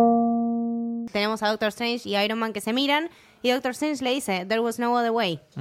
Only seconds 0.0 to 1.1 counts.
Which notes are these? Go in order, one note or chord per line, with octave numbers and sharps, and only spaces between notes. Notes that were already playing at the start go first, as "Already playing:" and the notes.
Already playing: A#3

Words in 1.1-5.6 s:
Tenemos a Doctor Strange y Iron Man que se miran. Y Doctor Strange le dice, There was no other way.